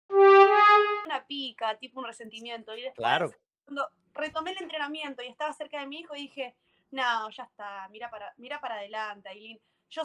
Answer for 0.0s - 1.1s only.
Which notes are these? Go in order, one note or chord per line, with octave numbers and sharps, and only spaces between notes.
G4
G#4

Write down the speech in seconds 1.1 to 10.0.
una pica, tipo un resentimiento. Y después, claro. cuando retomé el entrenamiento y estaba cerca de mi hijo, dije, no, ya está, mira para, mira para adelante, Aileen. Yo